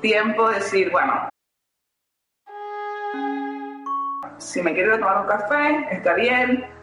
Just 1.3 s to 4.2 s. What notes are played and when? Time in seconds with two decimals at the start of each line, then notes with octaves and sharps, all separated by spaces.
2.53 G#4
3.14 C#4
3.86 C#6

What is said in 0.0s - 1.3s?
tiempo de decir, bueno,